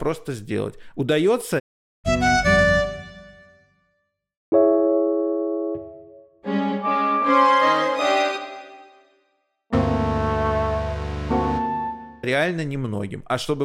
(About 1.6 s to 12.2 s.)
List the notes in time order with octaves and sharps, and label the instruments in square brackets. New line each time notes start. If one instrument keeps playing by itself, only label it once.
[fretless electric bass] F#1 B1 B2 [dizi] E5
[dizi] F#5
[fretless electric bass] G1 F2 G3 [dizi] D5
[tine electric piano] E4 G#4 C#5 E5
[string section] G3 G#3 C#4
[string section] G#3 C#4 [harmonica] D6
[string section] C#4 C5 C6
[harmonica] D#3 D#5
[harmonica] D4 E5 [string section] G4 D#6
[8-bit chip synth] D2 G2 D3 [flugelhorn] A3 [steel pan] A#3 C4
[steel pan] A#3 C4 F#4 [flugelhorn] A5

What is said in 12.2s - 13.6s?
реально немногим. А чтобы